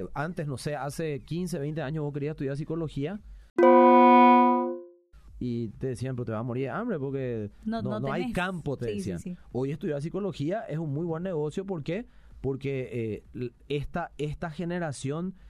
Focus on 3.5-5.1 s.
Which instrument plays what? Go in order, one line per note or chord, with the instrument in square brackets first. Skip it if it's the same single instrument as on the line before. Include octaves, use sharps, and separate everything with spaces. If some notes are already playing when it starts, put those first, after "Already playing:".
[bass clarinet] B3 [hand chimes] F4 C5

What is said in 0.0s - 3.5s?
Antes, no sé, hace 15, 20 años vos querías estudiar psicología